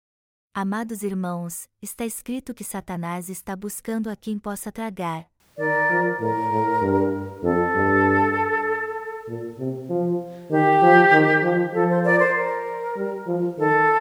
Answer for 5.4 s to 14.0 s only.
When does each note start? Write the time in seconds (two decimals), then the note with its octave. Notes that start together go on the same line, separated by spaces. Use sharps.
5.58 D#3 A#4 D5
5.90 F3
6.20 A2 A#4
6.51 A2
6.82 G2
7.43 F2 A4
7.75 G2
9.28 A#2
9.59 C3
9.89 F3
10.50 D#3 G4
10.82 F3
11.12 D#3
11.43 F3
11.74 F3 A4
11.89 C5
12.04 A#4 D5
12.19 C5
12.35 A#4
12.96 G3
13.27 F3
13.58 D#3 A4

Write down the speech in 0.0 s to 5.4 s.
Amados irmãos, está escrito que Satanás está buscando a quem possa tragar.